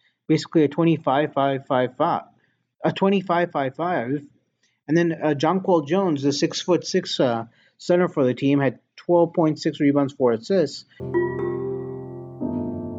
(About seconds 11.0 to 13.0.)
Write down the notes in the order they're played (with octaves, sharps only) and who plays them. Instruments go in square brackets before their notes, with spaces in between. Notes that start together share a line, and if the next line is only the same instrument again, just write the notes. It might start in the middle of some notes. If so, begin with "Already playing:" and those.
Already playing: [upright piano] F2 C3 G3 C4
[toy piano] F4
G4
[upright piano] G1 F2 D#3 A3 D#4